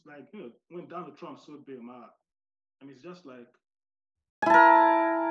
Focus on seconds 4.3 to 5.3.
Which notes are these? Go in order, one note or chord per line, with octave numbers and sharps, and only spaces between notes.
E4 A#4 G#5 A5